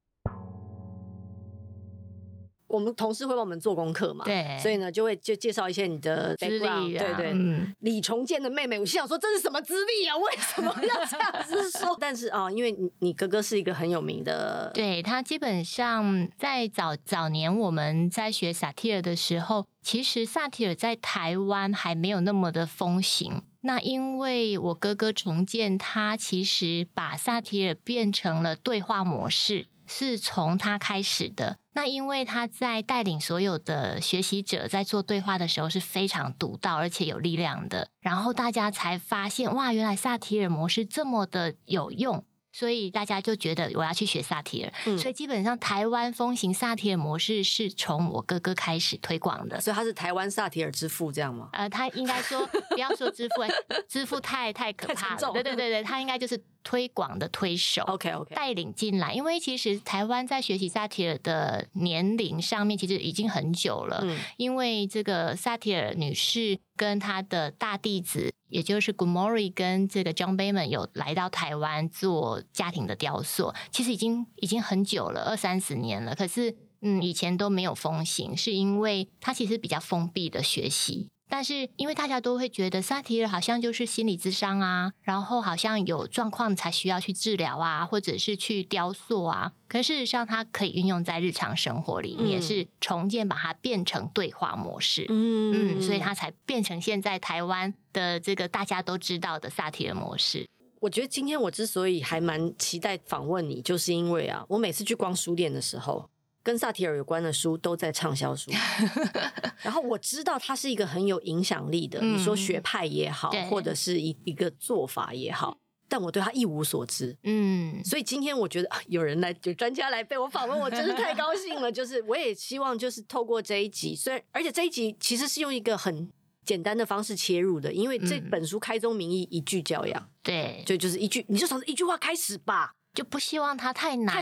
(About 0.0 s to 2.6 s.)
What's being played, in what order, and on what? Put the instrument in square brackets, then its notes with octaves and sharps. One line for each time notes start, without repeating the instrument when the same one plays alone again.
[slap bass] F#2 A2 F#3 G#3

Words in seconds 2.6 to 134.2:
我们同事会帮我们做功课嘛？对，所以呢，就会就介绍一些你的资历、啊，对对。嗯，李重建的妹妹，我心想说这是什么资历啊？为什么要这样子说？但是啊、哦，因为你你哥哥是一个很有名的，对，他基本上在早早年我们在学萨提尔的时候，其实萨提尔在台湾还没有那么的风行。那因为我哥哥重建，他其实把萨提尔变成了对话模式。是从他开始的。那因为他在带领所有的学习者在做对话的时候是非常独到而且有力量的，然后大家才发现哇，原来萨提尔模式这么的有用。所以大家就觉得我要去学萨提尔，嗯、所以基本上台湾风行萨提尔模式是从我哥哥开始推广的，所以他是台湾萨提尔之父这样吗？呃，他应该说不要说之父，之父太太可怕了，对对对对，他应该就是推广的推手，OK OK，带领进来，因为其实台湾在学习萨提尔的年龄上面其实已经很久了，嗯、因为这个萨提尔女士跟她的大弟子。也就是 Gumori 跟这个 John Bayman 有来到台湾做家庭的雕塑，其实已经已经很久了，二三十年了。可是，嗯，以前都没有风行，是因为它其实比较封闭的学习。但是，因为大家都会觉得萨提尔好像就是心理咨商啊，然后好像有状况才需要去治疗啊，或者是去雕塑啊。可事实上，它可以运用在日常生活里面，嗯、是重建把它变成对话模式。嗯嗯，所以它才变成现在台湾的这个大家都知道的萨提尔模式。我觉得今天我之所以还蛮期待访问你，就是因为啊，我每次去逛书店的时候。跟萨提尔有关的书都在畅销书，然后我知道他是一个很有影响力的，嗯、你说学派也好，或者是一一个做法也好，但我对他一无所知。嗯，所以今天我觉得有人来，有专家来被我访问，我真是太高兴了。就是我也希望，就是透过这一集，虽然而且这一集其实是用一个很简单的方式切入的，因为这本书开宗明义一句教养，对，就就是一句，你就从一句话开始吧。就不希望它太难，太。